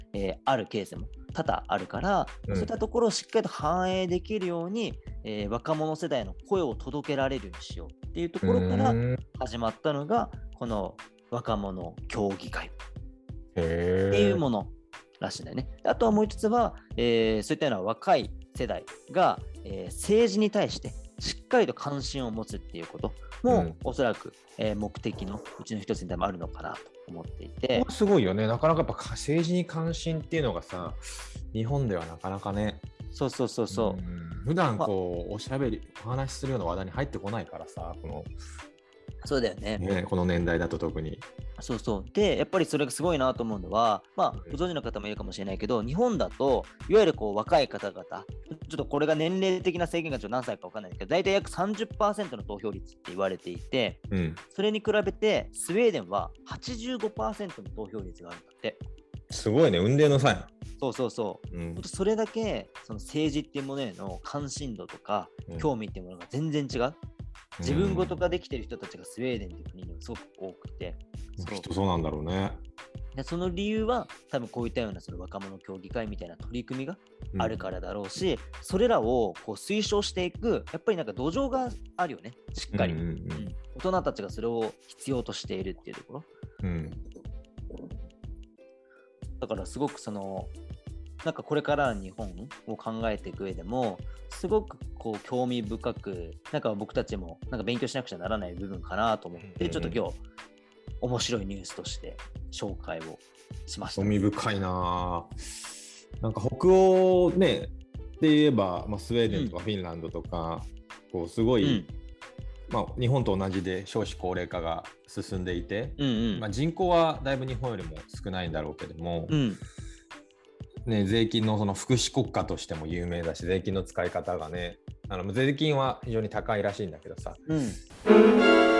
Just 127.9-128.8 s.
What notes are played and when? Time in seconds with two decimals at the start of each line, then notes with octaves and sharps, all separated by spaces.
128.06 G#3 A3 B3 F4
128.39 E4 G4 A4 C#5 F5